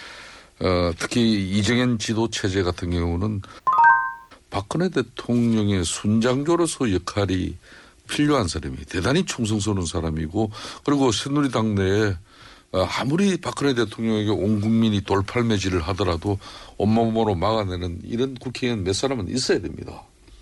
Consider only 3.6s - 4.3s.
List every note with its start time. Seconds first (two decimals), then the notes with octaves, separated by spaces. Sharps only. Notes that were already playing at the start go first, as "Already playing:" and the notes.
3.67 C6
3.73 D#6
3.78 A#5
3.84 G6
3.89 C6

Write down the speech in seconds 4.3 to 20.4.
박근혜 대통령의 순장조로서 역할이 필요한 사람이 대단히 충성스러운 사람이고 그리고 새누리당 내에 어, 아무리 박근혜 대통령에게 온 국민이 돌팔매질을 하더라도 온몸으로 막아내는 이런 국회의원 몇 사람은 있어야 됩니다.